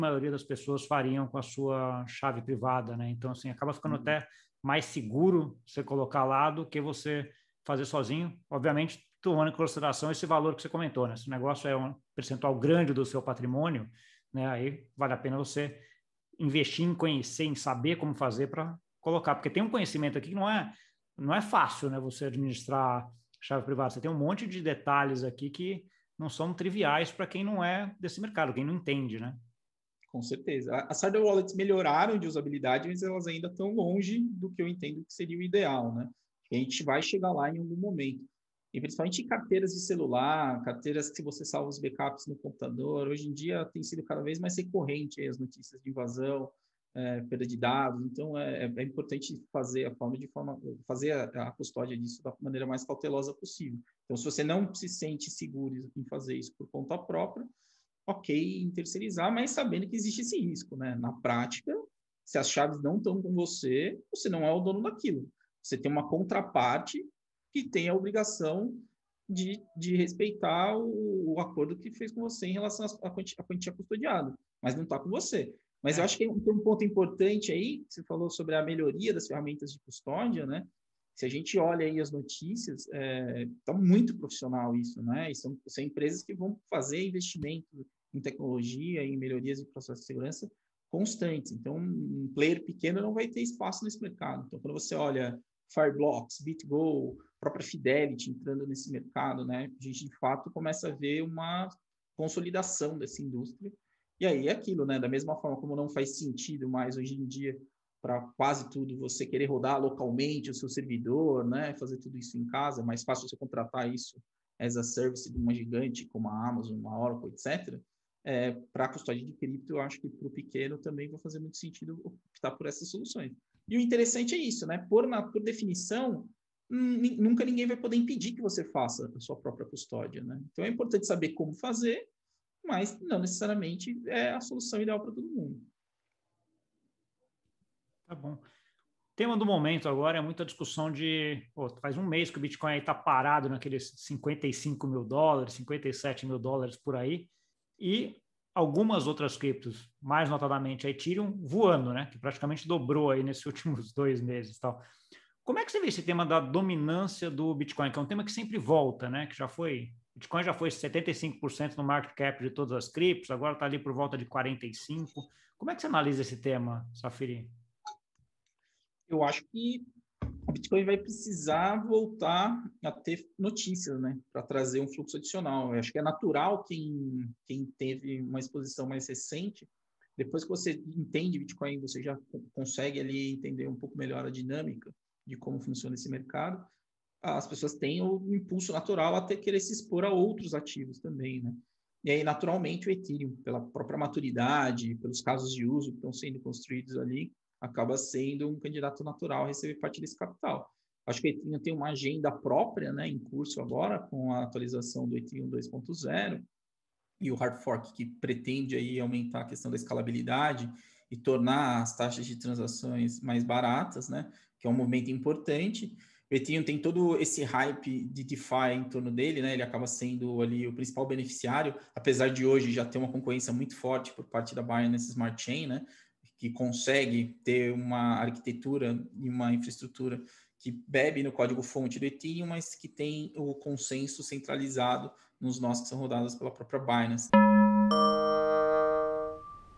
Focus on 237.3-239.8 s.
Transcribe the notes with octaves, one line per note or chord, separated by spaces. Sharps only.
G#3
D#3 D6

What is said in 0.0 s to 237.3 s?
maioria das pessoas fariam com a sua chave privada, né? Então, assim, acaba ficando uhum. até mais seguro você colocar lá do que você fazer sozinho. Obviamente, tomando em consideração esse valor que você comentou, né? Se o negócio é um percentual grande do seu patrimônio, né? Aí vale a pena você investir em conhecer, em saber como fazer para colocar, porque tem um conhecimento aqui que não é não é fácil, né? Você administrar chave privada. Você tem um monte de detalhes aqui que não são triviais para quem não é desse mercado, quem não entende, né? Com certeza. As hardware wallets melhoraram de usabilidade, mas elas ainda estão longe do que eu entendo que seria o ideal, né? A gente vai chegar lá em algum momento. E principalmente em carteiras de celular, carteiras que você salva os backups no computador. Hoje em dia tem sido cada vez mais recorrente as notícias de invasão, é, perda de dados. Então é, é, importante fazer a forma de forma fazer a, a, custódia disso da maneira mais cautelosa possível. Então, se você não se sente seguro em fazer isso por conta própria, ok em terceirizar, mas sabendo que existe esse risco, né? Na prática, se as chaves não estão com você, você não é o dono daquilo. Você tem uma contraparte que tem a obrigação de, de respeitar o, o acordo que fez com você em relação à quantia, quantia custodiada, mas não está com você. Mas é. eu acho que tem um ponto importante aí, você falou sobre a melhoria das ferramentas de custódia, né? Se a gente olha aí as notícias, está é, tá muito profissional isso, né? E são, são empresas que vão fazer investimento em tecnologia, em melhorias de processo de segurança constantes. Então, um player pequeno não vai ter espaço nesse mercado. Então, quando você olha Fireblocks, BitGo, própria Fidelity entrando nesse mercado, né? A gente, de fato, começa a ver uma consolidação dessa indústria. E aí é aquilo, né? Da mesma forma como não faz sentido mais hoje em dia para quase tudo você querer rodar localmente o seu servidor, né? Fazer tudo isso em casa, é mais fácil você contratar isso as a service de uma gigante como a Amazon, uma Oracle, etc. É, para a custódia de cripto, eu acho que para o pequeno também vai fazer muito sentido optar por essas soluções. E o interessante é isso, né? Por, na, por definição, nunca ninguém vai poder impedir que você faça a sua própria custódia, né? Então é importante saber como fazer, mas não necessariamente é a solução ideal para todo mundo. Tá bom. Tema do momento agora é muita discussão de. Pô, faz um mês que o Bitcoin está parado naqueles 55 mil dólares, 57 mil dólares por aí, e algumas outras criptos, mais notadamente a Ethereum, voando, né? Que praticamente dobrou aí nesses últimos dois meses tal. Como é que você vê esse tema da dominância do Bitcoin, que é um tema que sempre volta, né? Que já foi. Bitcoin já foi 75% no market cap de todas as criptos, agora está ali por volta de 45%. Como é que você analisa esse tema, Safiri? Eu acho que Bitcoin vai precisar voltar a ter notícias, né, para trazer um fluxo adicional. Eu acho que é natural quem, quem teve uma exposição mais recente, depois que você entende Bitcoin, você já consegue ali entender um pouco melhor a dinâmica de como funciona esse mercado, as pessoas têm o impulso natural até querer se expor a outros ativos também, né? E aí, naturalmente, o Ethereum, pela própria maturidade, pelos casos de uso que estão sendo construídos ali, acaba sendo um candidato natural a receber parte desse capital. Acho que o Ethereum tem uma agenda própria, né, em curso agora, com a atualização do Ethereum 2.0 e o hard fork que pretende aí aumentar a questão da escalabilidade e tornar as taxas de transações mais baratas, né? Que é um movimento importante. O Ethereum tem todo esse hype de DeFi em torno dele, né? Ele acaba sendo ali o principal beneficiário, apesar de hoje já ter uma concorrência muito forte por parte da Binance Smart Chain, né? Que consegue ter uma arquitetura e uma infraestrutura que bebe no código-fonte do Ethereum, mas que tem o consenso centralizado nos nós que são rodados pela própria Binance,